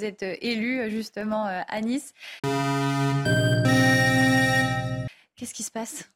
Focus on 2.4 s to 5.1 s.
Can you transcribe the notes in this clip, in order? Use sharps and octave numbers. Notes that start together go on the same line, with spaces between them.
C#3
A#1 C3 D#5 G6
C4 A#6